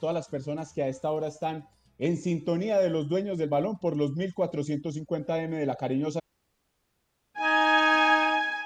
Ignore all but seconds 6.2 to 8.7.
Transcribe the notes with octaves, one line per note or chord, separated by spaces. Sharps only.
D#4 G#5